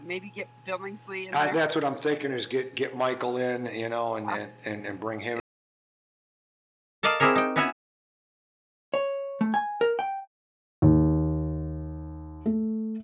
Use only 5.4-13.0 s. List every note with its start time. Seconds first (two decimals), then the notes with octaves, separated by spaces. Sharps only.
7.03 A4 A#4 D5 D#5 F5 A5
7.20 C4 E4 G4 G#4 A#4 C#5
7.35 D#4 G5
7.56 B3 C#4 E4 F#4 C#5 G#5
8.94 C#5
9.41 A3
9.54 G#5
9.81 A#4
9.99 G5
10.82 D#2
12.46 A3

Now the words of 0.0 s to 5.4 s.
Maybe get Billingsley in I, that's what I'm thinking is get get Michael in, you know, and uh-huh. and, and, and bring him.